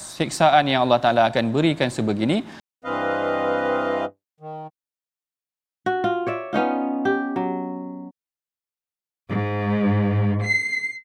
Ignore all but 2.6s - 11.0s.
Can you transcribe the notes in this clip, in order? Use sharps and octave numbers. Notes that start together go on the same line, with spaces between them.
G2 E3 C4 B4 D#5 F5
D#3
F#4
F4
C#5 D5 E5
B3 C#4 D#4 F4
G4
F#3
G#2
C7